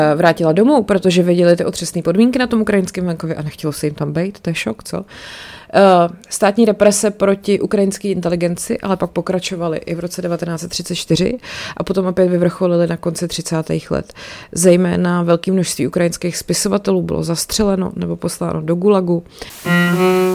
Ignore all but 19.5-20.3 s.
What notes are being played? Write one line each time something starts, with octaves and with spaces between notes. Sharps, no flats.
F3
F#3